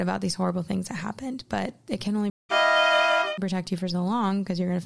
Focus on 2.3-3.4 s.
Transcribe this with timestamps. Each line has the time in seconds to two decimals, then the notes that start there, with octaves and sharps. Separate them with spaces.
2.51 E4 G4 D#5 F5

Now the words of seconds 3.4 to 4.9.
protect you for so long because you're going to